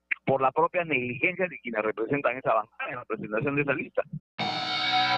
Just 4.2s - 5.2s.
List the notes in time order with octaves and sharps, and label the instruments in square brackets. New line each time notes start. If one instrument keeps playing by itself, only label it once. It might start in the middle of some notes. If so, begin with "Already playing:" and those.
[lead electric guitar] B1 F#5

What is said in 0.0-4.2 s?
por la propia negligencia de quienes representan esa bancada en la presentación de esa lista,